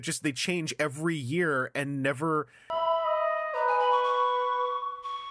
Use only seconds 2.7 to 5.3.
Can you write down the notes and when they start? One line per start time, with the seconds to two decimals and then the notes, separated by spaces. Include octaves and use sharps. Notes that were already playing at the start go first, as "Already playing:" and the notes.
Already playing: E5 B5
3.05 D#5
3.54 B4 A#5
3.68 G#5
3.80 B5
3.92 C#6
4.04 C#6
5.04 C#6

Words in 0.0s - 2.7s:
just they change every year and never